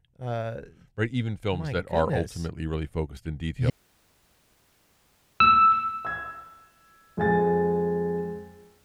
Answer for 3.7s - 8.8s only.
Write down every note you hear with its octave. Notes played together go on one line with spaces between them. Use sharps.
E6
E6 G#6
F2 G#3 G#5 A6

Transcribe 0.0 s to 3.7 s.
uh Right, even films that are ultimately really focused in detail.